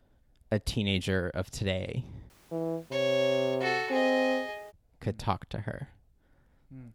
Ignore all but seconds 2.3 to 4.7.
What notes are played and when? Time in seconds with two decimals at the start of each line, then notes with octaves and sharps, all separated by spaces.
2.51 E3
2.91 C3 C#5
3.60 F#4 A4
3.91 C4 G#4 D#5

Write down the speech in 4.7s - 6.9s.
could talk to her? Mm.